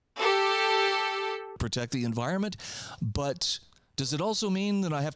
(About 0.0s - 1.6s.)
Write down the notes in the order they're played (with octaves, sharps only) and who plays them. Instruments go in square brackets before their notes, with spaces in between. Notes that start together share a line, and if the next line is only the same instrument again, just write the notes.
[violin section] G4 A4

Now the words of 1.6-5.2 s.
protect the environment, but does it also mean that I have